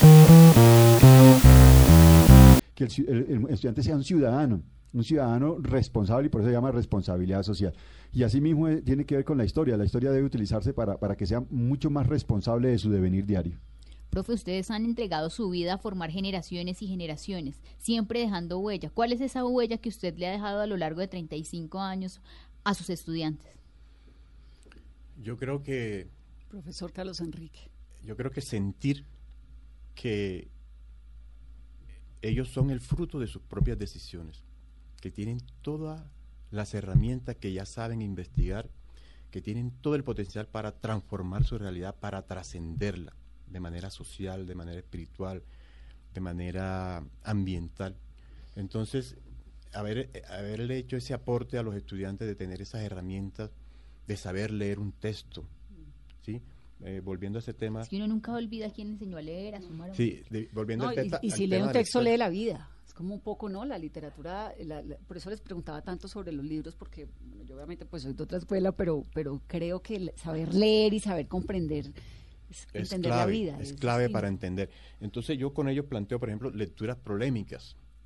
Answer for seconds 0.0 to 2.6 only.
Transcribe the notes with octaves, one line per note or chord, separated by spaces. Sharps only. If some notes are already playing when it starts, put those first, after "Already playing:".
D#3
E3
A#2
C3
C2
E2
C2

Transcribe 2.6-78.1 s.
que el, ci- el- el estudiante sea un ciudadano, un ciudadano responsable y por eso se llama responsabilidad social. Y asimismo eh, tiene que ver con la historia. La historia debe utilizarse para, para que sea mucho más responsable de su devenir diario. Profe, ustedes han entregado su vida a formar generaciones y generaciones, siempre dejando huella. ¿Cuál es esa huella que usted le ha dejado a lo largo de 35 años a sus estudiantes? Yo creo que profesor Carlos Enrique. yo creo que sentir que ellos son el fruto de sus propias decisiones, que tienen todas las herramientas que ya saben investigar, que tienen todo el potencial para transformar su realidad, para trascenderla de manera social, de manera espiritual, de manera ambiental. Entonces, haber, haberle hecho ese aporte a los estudiantes de tener esas herramientas, de saber leer un texto, ¿sí? Eh, volviendo a ese tema, Es que uno nunca olvida quién enseñó a leer, a sumar. sí, de- volviendo No, al y, y al si lee un texto, lee la vida. Es como un poco, ¿no? La literatura, la- la- por eso les preguntaba tanto sobre los libros, porque bueno, yo obviamente pues soy de otra escuela, pero, pero creo que saber leer y saber comprender es, es entender clave, la vida. es clave distinto. para entender. Entonces yo con ellos planteo, por ejemplo, lecturas polémicas.